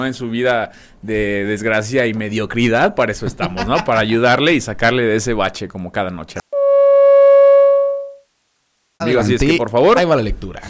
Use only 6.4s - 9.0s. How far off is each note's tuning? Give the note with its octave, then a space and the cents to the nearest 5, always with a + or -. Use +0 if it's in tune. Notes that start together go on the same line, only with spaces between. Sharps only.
C#5 +10